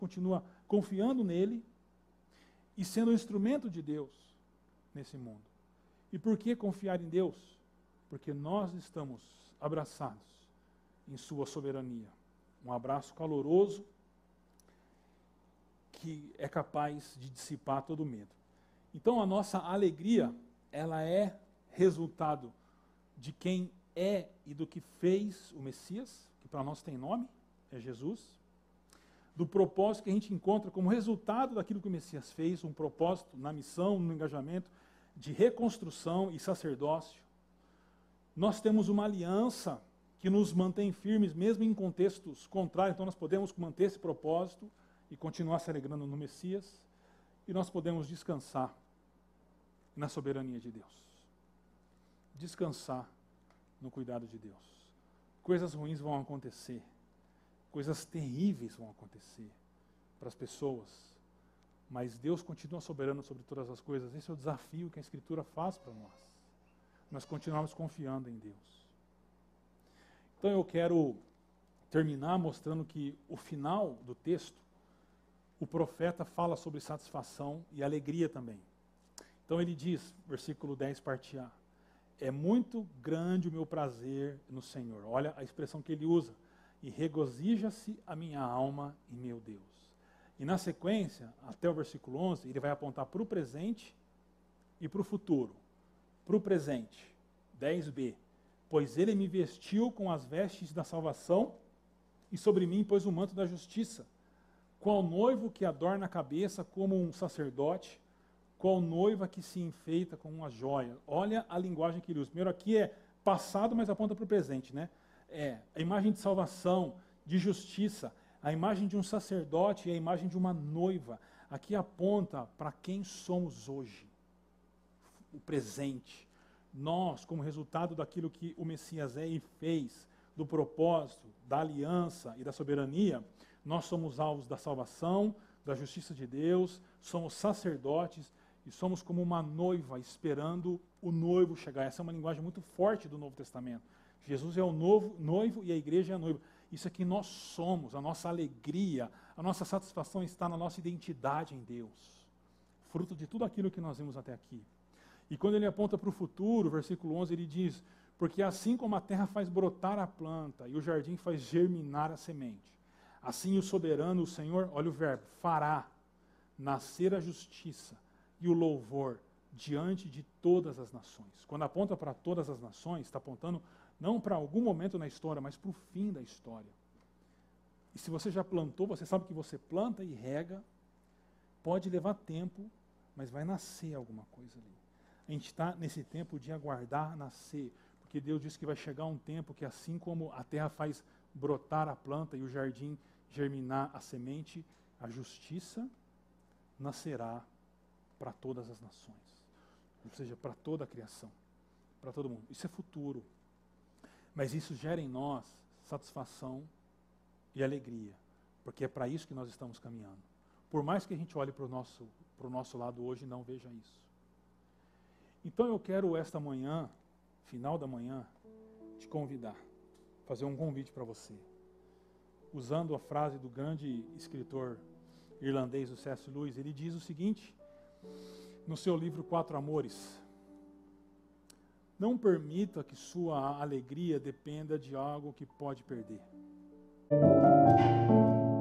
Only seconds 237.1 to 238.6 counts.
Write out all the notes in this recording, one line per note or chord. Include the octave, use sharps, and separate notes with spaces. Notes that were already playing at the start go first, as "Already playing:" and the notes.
Already playing: D3 A#4 D5
G3 C#4 E4 E5
F5
A#2 G5
A3 C#4